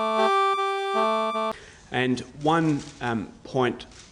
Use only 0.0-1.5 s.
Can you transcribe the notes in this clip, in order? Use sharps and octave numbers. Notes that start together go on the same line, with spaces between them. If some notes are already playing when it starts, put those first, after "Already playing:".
Already playing: A3 D6
G4
G4
A3
A3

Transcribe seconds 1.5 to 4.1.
And one um, point